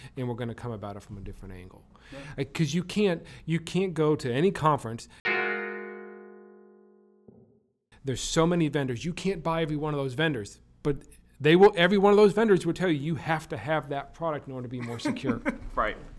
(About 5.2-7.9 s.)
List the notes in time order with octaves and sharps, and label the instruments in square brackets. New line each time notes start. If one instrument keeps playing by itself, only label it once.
[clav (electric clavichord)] G#3 F4 F#4 A#4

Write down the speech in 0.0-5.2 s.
and we're going to come about it from a different angle. Because yeah. Uh, you can't you can't go to any conference.